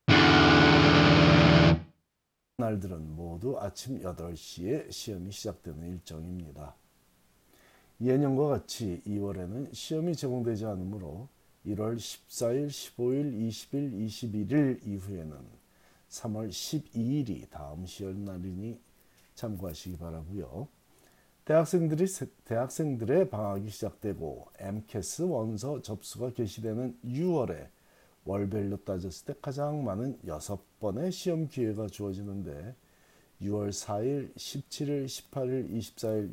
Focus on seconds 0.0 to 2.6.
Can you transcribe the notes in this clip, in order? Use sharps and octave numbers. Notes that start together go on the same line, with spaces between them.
E2 D3